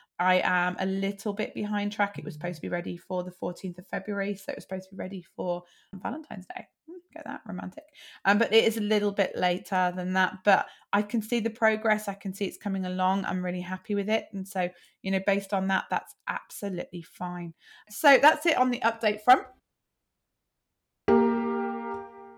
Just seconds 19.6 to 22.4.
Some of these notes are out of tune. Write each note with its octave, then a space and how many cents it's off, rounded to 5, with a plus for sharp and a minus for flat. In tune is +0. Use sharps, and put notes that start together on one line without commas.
A#3 +0 G4 +10 A#4 -30